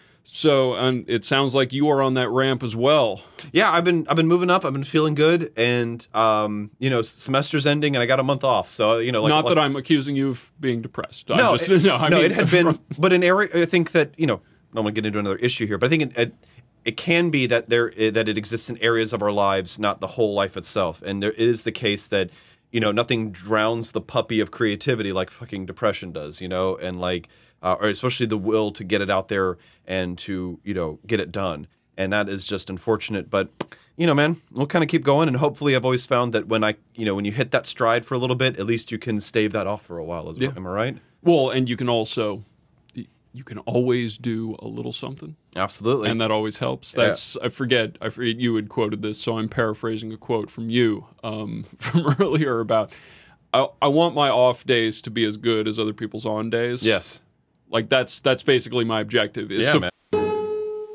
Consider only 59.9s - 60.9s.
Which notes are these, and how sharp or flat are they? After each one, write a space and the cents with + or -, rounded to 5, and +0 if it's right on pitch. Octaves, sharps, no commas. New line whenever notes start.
G#4 +45